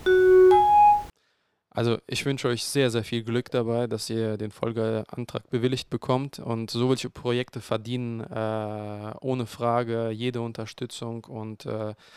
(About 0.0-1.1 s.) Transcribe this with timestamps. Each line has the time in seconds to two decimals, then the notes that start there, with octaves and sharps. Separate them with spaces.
0.06 F#4
0.51 G#5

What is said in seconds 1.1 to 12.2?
Also ich wünsche euch sehr, sehr viel Glück dabei, dass ihr den Folgeantrag bewilligt bekommt und solche Projekte verdienen äh, ohne Frage jede Unterstützung und äh,